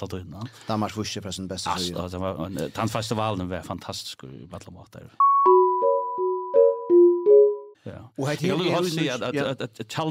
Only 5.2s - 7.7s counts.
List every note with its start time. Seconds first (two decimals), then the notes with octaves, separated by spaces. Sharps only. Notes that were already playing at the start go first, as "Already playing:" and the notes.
Already playing: C#6
5.46 F#4 B5
5.82 A#4 C#5
6.18 F#4
6.54 A#4 C#5
6.90 F4
7.26 G#4 C#5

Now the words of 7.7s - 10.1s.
Ja. Och här till jag vill säga att, att, att, att